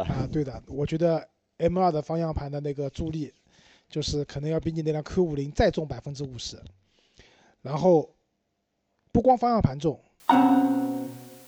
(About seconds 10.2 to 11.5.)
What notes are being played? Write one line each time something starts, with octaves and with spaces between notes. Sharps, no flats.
B2 C4 C#4 F#5 A#5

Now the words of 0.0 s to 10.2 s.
啊。对的，我觉得 M 二的方向盘的那个助力，就是可能要比你那辆 Q 五零再重百分之五十。然后不光方向盘重，